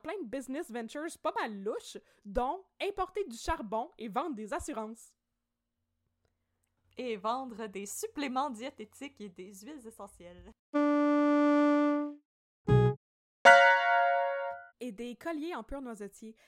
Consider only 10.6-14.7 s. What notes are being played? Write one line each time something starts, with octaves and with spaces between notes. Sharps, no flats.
D4
B1 G#4
C#5 F5 A#5 F6 F#6 B6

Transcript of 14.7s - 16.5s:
et des colliers en pur noisetier.